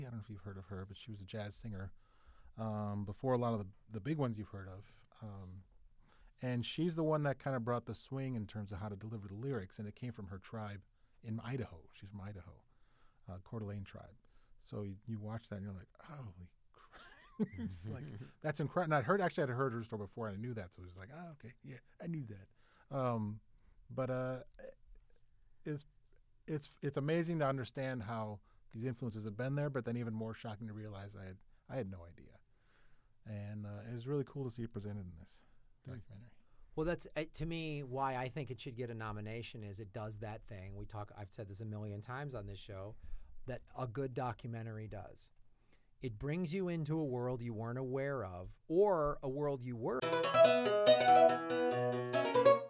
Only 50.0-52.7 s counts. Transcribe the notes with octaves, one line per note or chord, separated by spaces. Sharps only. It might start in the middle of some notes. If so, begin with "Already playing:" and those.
E3 E4
B4
E3 C#5
E5
B3 E5
G#3
B3 D#5
F#5
E3
E5
E3
B3
B2
B2
C#4 E5
A#4
A#3 B4
C#5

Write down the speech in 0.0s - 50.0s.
I don't know if you've heard of her, but she was a jazz singer um, before a lot of the, the big ones you've heard of. Um, and she's the one that kind of brought the swing in terms of how to deliver the lyrics, and it came from her tribe in Idaho. She's from Idaho, uh, Coeur d'Alene tribe. So you, you watch that, and you're like, holy crap. it's like, that's incredible. And I'd heard, actually, I'd heard her story before, and I knew that. So it was like, oh, okay, yeah, I knew that. Um, but uh, it's it's it's amazing to understand how these influences have been there, but then even more shocking to realize I had I had no idea, and uh, it was really cool to see it presented in this documentary. Well, that's uh, to me why I think it should get a nomination. Is it does that thing we talk? I've said this a million times on this show that a good documentary does. It brings you into a world you weren't aware of, or a world you were